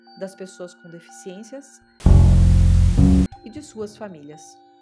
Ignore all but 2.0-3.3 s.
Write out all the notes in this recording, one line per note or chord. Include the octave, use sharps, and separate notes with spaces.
F1 C2 F2
C#2 F#2 C#3